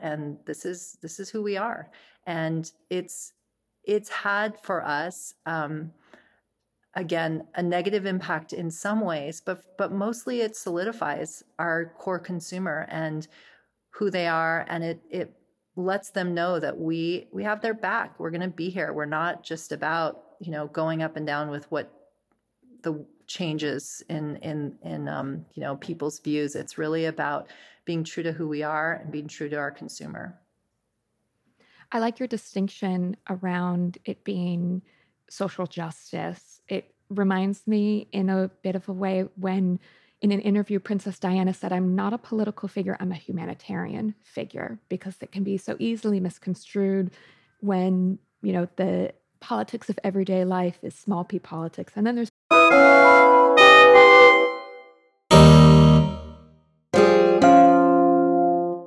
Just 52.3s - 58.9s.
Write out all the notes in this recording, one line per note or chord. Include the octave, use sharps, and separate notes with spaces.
E4 B4 E5 D#6
B3 C#4 F5
B5
G4 B4 D#5 G#5
G4 C6
D#2 G3 D#4
F3 G3 G#4
F3 C#4 F5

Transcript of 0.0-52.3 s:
And this is this is who we are. And it's it's had for us um, again a negative impact in some ways but but mostly it solidifies our core consumer and who they are and it it lets them know that we we have their back. We're going to be here. We're not just about you know going up and down with what the changes in in in um, you know people's views. It's really about being true to who we are and being true to our consumer I like your distinction around it being social justice. It reminds me in a bit of a way when in an interview Princess Diana said I'm not a political figure, I'm a humanitarian figure because it can be so easily misconstrued when, you know, the politics of everyday life is small p politics and then there's